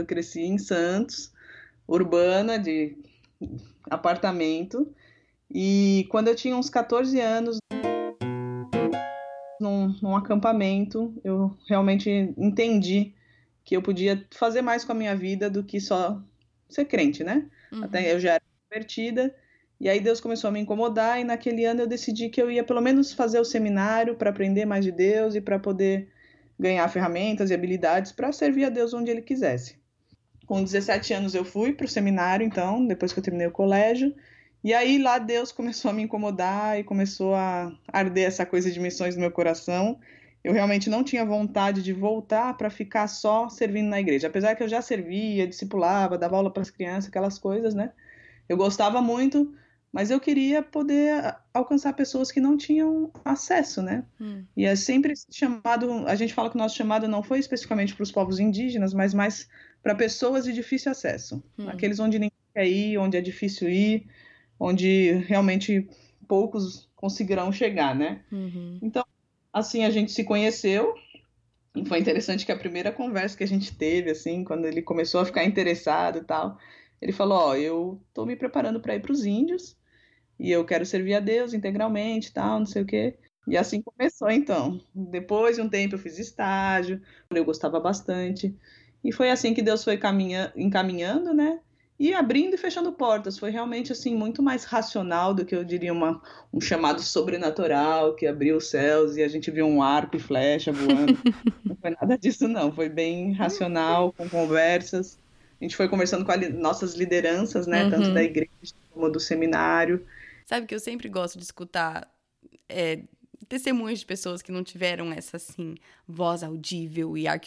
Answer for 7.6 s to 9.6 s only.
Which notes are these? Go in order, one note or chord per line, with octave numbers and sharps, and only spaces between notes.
A3 C4
D#4 F4 A#4
B2
C3 E3 A3 A#3
C#5 F5 F#5 G#5